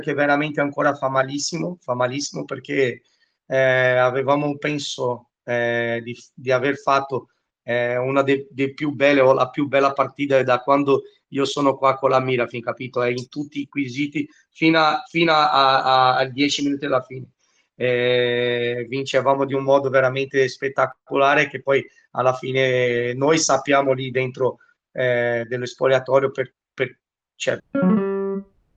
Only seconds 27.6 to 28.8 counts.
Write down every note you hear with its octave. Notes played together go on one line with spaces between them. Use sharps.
C#4
F#3
A3
G3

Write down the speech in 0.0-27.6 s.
che veramente ancora fa malissimo, fa malissimo perché eh, avevamo penso eh, di, di, aver fatto eh, una delle più belle o la più bella partita da quando io sono qua con la mira, fin capito? È in tutti i quesiti fino a, fino a, a, a 10 minuti alla fine. Eh, vincevamo di un modo veramente spettacolare che poi alla fine noi sappiamo lì dentro eh, dello spogliatorio per, per, cioè,